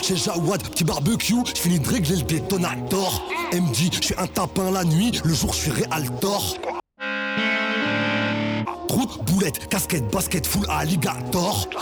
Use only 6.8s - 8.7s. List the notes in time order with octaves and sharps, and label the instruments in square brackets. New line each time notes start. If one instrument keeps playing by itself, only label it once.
[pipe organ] G#3 C#4 C5
[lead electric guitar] A3
A2 D4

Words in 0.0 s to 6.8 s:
Chez Jawad, petit barbecue, je finis de régler le détonator. MD, je suis un tapin la nuit, le jour je suis Realtor.